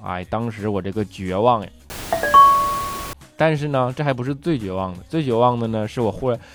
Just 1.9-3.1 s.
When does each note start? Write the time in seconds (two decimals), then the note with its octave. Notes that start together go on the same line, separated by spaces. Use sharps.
2.13 E5
2.23 D5
2.34 C#6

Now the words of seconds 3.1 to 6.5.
但是呢，这还不是最绝望的，最绝望的呢，是我忽然